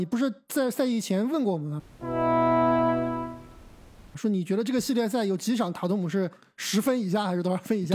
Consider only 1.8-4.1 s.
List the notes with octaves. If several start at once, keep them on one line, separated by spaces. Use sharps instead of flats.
B2 E4